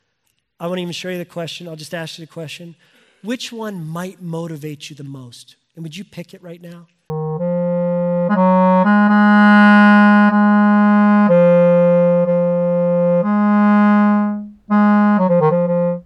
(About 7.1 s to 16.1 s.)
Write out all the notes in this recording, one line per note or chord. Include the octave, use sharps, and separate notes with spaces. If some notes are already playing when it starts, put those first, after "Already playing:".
Already playing: D#3
F3
G#3
F#3
G#3
G#3
G#3
F3
F3
G#3
G#3
F#3
F3
D#3
F3
F3